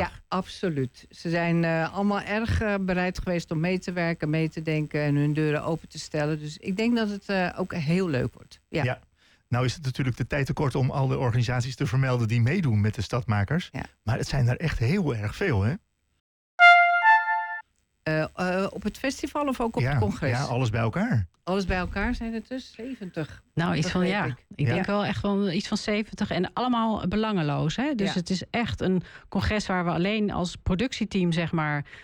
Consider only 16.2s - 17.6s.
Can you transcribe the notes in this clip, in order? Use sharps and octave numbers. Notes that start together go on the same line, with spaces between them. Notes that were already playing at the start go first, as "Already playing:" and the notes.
F5
A5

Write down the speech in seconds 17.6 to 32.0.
Uh, uh, op het festival of ook op het congres? Ja, alles bij elkaar. Alles bij elkaar zijn het dus 70. Nou, iets van ja. Ik, ik denk wel echt wel iets van 70 en allemaal belangeloos. Hè? Dus ja. het is echt een congres waar we alleen als productieteam zeg maar